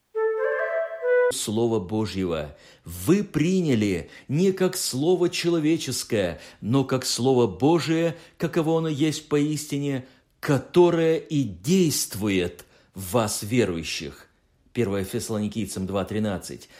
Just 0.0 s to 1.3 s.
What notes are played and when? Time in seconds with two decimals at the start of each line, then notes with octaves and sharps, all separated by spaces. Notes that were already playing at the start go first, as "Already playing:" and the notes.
0.15 A4
0.37 C5
0.44 D5
0.52 C5
0.59 E5
1.02 B4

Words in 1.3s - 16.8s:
Слова Божьего. Вы приняли не как Слово человеческое, но как Слово Божие, каково оно есть поистине, которое и действует в вас верующих. 1 Фессалоникийцам 2.13.